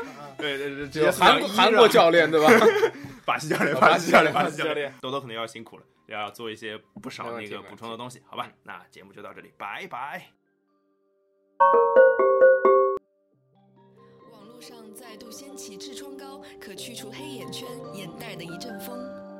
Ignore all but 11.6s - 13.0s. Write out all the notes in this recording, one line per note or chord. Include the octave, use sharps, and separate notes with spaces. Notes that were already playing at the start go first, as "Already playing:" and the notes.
Already playing: C#5 A#5 C#6
A#4
C5
G4
C5
G4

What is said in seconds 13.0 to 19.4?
网络上再度掀起痔疮膏可去除黑眼圈、眼袋的一阵风。